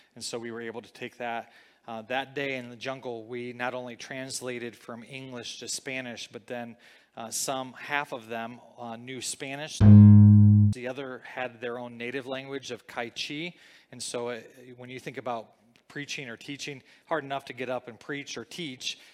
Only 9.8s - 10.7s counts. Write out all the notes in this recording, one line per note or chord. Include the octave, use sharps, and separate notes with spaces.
G#2